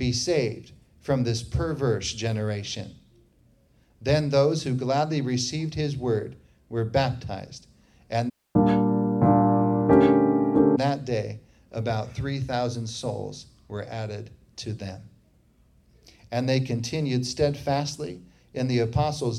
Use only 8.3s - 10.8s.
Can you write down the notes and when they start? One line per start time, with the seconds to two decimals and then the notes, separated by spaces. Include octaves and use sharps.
8.55 A#2 G3 A#3 D4
9.22 A#2 G3 A#3 D4
9.89 D3 A3 C#4 G4 A#4
10.55 D3 A3 C#4 G4 A#4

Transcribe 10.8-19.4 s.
that day about 3,000 souls were added to them. And they continued steadfastly in the apostles'